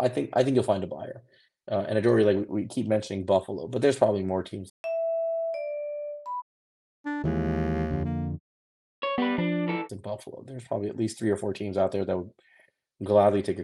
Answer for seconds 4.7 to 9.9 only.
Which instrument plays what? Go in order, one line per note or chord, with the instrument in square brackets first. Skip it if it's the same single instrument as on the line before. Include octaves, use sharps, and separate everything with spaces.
[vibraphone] E5
D5
B5
[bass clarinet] D4
[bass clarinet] D#2 [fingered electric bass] D#3 E3 G#3
[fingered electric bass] F2 D3
[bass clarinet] A#3
[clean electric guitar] C#5
[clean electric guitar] G3 B4 [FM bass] B3
[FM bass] F3 [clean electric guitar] D4
[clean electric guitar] E3 A4